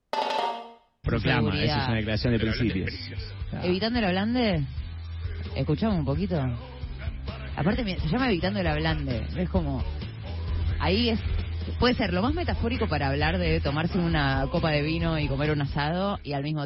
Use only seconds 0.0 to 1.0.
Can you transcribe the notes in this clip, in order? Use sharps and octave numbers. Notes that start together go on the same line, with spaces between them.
D4
C#4
D4
A#3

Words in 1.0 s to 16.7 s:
tu proclama, eso es una declaración de es principios. Evitando el ablande. Escuchamos un poquito. Aparte se llama Evitando el ablande. Es como ahí es puede ser lo más metafórico para hablar de tomarse una copa de vino y comer un asado y al mismo